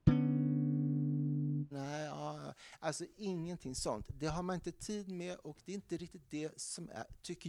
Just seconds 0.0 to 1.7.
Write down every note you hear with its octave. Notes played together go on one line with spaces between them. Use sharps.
D3 B3 C#4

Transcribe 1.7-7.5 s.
Nej, ah. Alltså ingenting sånt. Det har man inte tid med och det är inte riktigt det som är, tycker